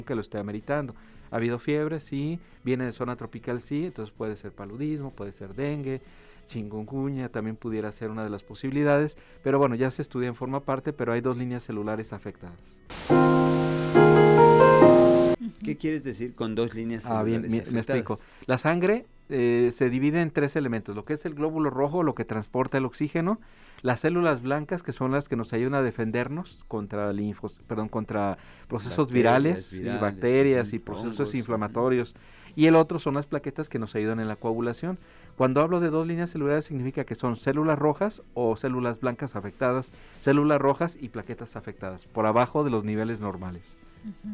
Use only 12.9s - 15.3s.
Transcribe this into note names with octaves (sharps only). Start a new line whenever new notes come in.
D#3 C4 F4
D#3 A#3 F4 G#4
G#4
A#4
C5
A#2 F3 C4 D#5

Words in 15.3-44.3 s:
¿Qué quieres decir con dos líneas celulares ah, bien, me explico. La sangre eh, se divide en tres elementos, lo que es el glóbulo rojo, lo que transporta el oxígeno, las células blancas, que son las que nos ayudan a defendernos contra linfos, perdón, contra procesos virales, y bacterias y procesos inflamatorios. Y el otro son las plaquetas que nos ayudan en la coagulación. Cuando hablo de dos líneas celulares significa que son células rojas o células blancas afectadas, células rojas y plaquetas afectadas, por abajo de los niveles normales.